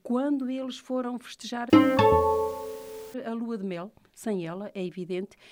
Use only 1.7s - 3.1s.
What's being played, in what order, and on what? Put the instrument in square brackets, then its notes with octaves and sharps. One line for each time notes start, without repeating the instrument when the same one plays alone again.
[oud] C4 [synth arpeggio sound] C#4 D#4
[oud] A4 C#5
[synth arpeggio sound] E2